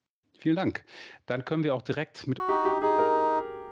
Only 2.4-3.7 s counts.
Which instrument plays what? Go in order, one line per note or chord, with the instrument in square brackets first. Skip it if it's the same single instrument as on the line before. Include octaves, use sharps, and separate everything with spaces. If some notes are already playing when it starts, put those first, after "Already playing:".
Already playing: [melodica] F#4
[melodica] D#4 [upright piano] G4
[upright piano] G4
[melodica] D#4 [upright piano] G#4
[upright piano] A#4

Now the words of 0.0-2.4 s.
Vielen Dank. Dann können wir auch direkt mit